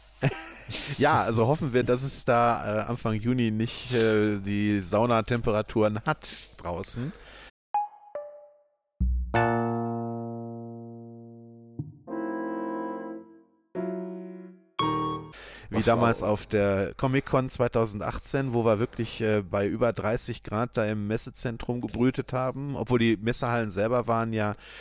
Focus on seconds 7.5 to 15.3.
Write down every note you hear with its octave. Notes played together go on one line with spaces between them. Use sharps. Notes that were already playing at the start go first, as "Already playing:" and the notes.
G#5
D5
B1
A#2 F#5 A5
F#2 F3 A3 C4 D#4 E4
F#3 E4 F4
D#1 D#3 A#5 C#6